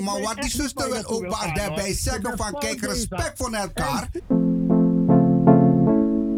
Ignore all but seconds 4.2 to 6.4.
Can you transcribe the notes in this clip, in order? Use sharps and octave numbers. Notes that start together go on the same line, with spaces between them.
F3 A3 C4
F3 A3 C4
C#3 F3 A3 C4 F4
C#3 F3 A3 C4 F4
A3 C#4 E4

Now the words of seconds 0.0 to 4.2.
Maar wat die zuster wil ook daarbij zeggen van kijk, respect voor elkaar.